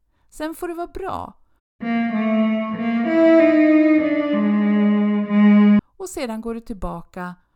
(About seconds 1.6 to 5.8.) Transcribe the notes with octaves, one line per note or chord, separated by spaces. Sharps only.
A#3
A3
A#3
E4
D#4
D4
G#3
G#3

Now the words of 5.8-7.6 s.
och sedan går du tillbaka